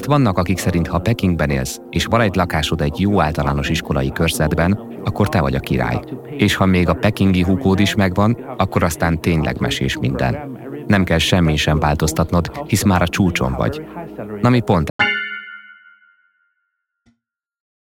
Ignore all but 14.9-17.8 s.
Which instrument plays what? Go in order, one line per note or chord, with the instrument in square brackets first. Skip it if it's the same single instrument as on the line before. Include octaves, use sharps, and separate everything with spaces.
[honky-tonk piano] F6 F#6 A6 C7 C#7 F7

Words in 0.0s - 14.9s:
vannak, akik szerint, ha Pekingben élsz, és van egy lakásod egy jó általános iskolai körzetben, akkor te vagy a király. És ha még a pekingi húkód is megvan, akkor aztán tényleg mesés minden. Nem kell semmi sem változtatnod, hisz már a csúcson vagy. Na mi pont